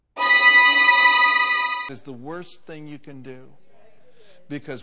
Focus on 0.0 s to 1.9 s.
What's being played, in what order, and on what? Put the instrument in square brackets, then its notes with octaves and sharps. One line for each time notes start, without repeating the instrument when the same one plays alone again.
[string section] B5 D#6 B6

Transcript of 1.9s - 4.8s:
is the worst thing you can do because